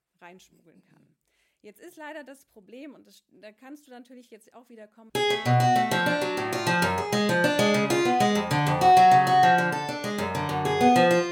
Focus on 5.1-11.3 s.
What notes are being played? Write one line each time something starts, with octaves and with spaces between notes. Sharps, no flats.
G#4
A3
B2
F#4
A3
F3
D4
F#3
A2
F4
F3
F#2
G#4
G#3
F3
D4
G#3
C#3
F4
B3
G#3
F2
D3
F2
F#4
F#3
C#3
F#4
F3
D3
A4
D4
G#3
F#2
D3
F#2
G#4
B3
F3
F4